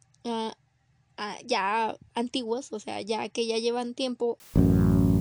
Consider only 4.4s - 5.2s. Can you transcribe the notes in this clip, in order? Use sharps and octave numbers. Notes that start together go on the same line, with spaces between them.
A1 F#2